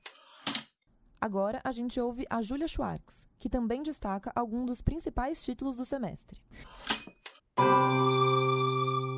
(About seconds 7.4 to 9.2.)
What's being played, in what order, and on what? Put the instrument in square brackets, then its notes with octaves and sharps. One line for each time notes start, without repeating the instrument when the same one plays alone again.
[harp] C3 [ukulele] C5 B5 [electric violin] D6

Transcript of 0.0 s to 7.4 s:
Agora a gente ouve a Julia Schwartz, que também destaca algum dos principais títulos do semestre.